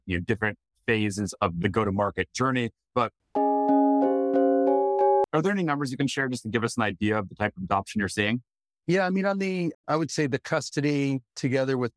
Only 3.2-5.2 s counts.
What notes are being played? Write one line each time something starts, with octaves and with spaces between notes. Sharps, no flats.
C#4 G#4 D#5 G#5
C#4 G#4 D#5 G#5
C#4 G4 C5 F5
C#4 G4 C5 F5
G4 C#5 G#5
G4 C#5 G#5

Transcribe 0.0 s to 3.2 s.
you know, different phases of the go to market journey, but